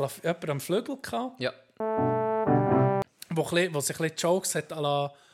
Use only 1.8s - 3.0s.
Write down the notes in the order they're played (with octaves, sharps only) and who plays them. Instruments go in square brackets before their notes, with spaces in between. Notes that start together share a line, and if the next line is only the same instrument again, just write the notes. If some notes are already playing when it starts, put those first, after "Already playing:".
Already playing: [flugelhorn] A3
[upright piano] G2 B2
[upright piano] B2 D3 [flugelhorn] G3
[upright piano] B2
A2 C3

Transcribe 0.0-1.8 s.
jemand am Flügel gehabt, Ja.